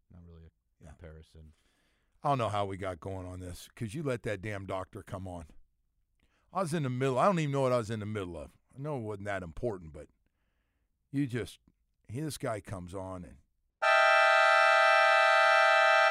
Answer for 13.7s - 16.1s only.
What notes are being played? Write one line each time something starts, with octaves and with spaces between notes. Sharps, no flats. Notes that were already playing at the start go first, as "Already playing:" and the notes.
D#5 E5 G5 A5 F6